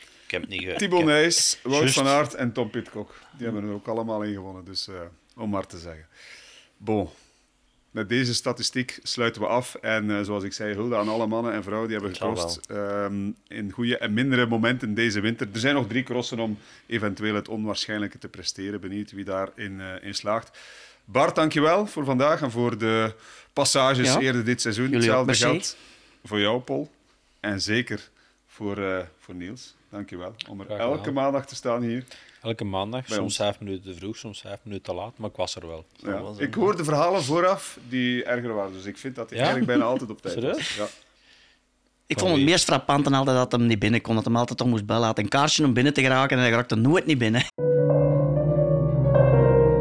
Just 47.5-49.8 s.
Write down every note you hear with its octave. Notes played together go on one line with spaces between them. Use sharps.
D3 B4
D3 C#5
C5
C2 C#5
F3
D#3 D5
D#3 C#5
C2
C2
C#5
C2 C5
C2 A#4
D#3